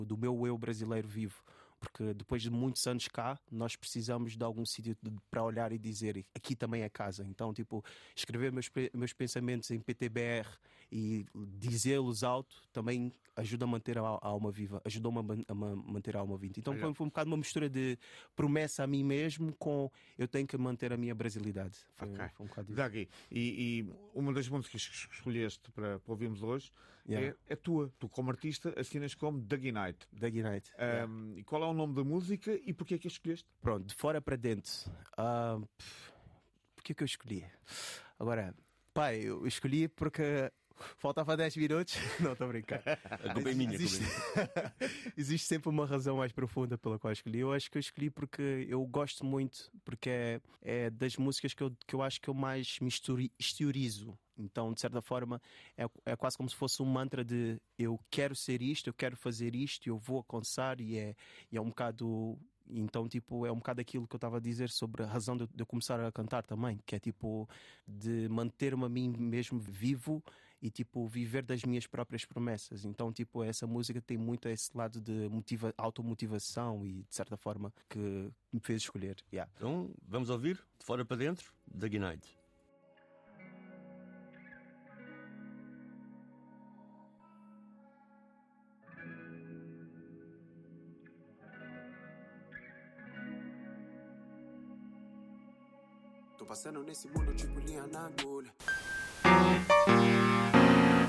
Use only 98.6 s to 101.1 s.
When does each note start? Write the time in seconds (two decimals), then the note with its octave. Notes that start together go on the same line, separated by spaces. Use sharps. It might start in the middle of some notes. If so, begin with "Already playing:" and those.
98.68 G6
99.24 E2 F3 F#3 A#5 D6 C7
99.70 D5 A#5 C#6 D6
99.87 A#2 G3
100.53 F2 B2 F3 A#3 C4 C#4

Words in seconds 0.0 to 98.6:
do meu eu brasileiro vivo porque depois de muitos anos cá, nós precisamos de algum sítio para olhar e dizer aqui também é casa. Então, tipo, escrever meus, meus pensamentos em PTBR e dizê-los alto também ajuda a manter a, alma viva, ajudou-me a, manter a alma viva. Então, foi, foi, um bocado uma mistura de promessa a mim mesmo com eu tenho que manter a minha brasilidade. Foi, okay. foi um bocado Dagui, e, e, uma das músicas que escolheste para, para ouvirmos hoje yeah. é, é tua. Tu, como artista, assinas como Daggy Night. Daggy Night. Um, yeah. E qual é o nome da música e porquê é que a escolheste? Pronto, de fora para dentro. Uh, porquê é que eu escolhi? Agora, pai, eu escolhi porque faltava 10 minutos. Não, estou a brincar. A culpa é minha. Existe... Existe sempre uma razão mais profunda pela qual escolhi. Eu acho que eu escolhi porque eu gosto muito, porque é, é das músicas que eu, que eu acho que eu mais misturi, exteriorizo. Então, de certa forma, é, é quase como se fosse um mantra de eu quero ser isto, eu quero fazer isto, eu vou alcançar, e é, e é um bocado então, tipo, é um bocado aquilo que eu estava a dizer sobre a razão de, de, eu começar a cantar também, que é tipo de manter-me a mim mesmo vivo e tipo viver das minhas próprias promessas. Então, tipo, essa música tem muito esse lado de motiva automotivação e de certa forma que me fez escolher. Yeah. Então, vamos ouvir de fora para dentro da Guinite. Passando nesse mundo tipo linha na agulha.